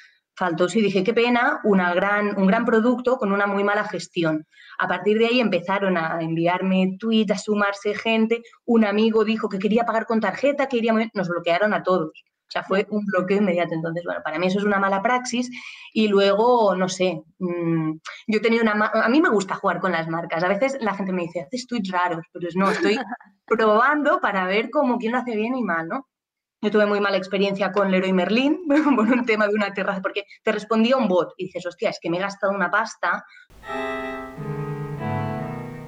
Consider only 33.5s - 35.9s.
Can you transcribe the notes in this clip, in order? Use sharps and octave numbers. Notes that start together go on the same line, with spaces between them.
C4 G4 G#4 E5 A5 A#6
D3 D#3 G#3
G#2 D3 A3 B3 E4
B2 D#3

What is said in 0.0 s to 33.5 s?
faltoso y dije, qué pena, una gran, un gran producto con una muy mala gestión. A partir de ahí empezaron a enviarme tweets, a sumarse gente. Un amigo dijo que quería pagar con tarjeta, que iría. Nos bloquearon a todos. O sea, fue un bloqueo inmediato. Entonces, bueno, para mí eso es una mala praxis. Y luego, no sé, mm, yo he tenido una... A mí me gusta jugar con las marcas. A veces la gente me dice, haces tweets raros, pero es no, estoy probando para ver cómo quién lo hace bien y mal, ¿no? Yo tuve muy mala experiencia con Leroy Merlin por un tema de una terraza, porque te respondía un bot y dices, hostia, es que me he gastado una pasta, o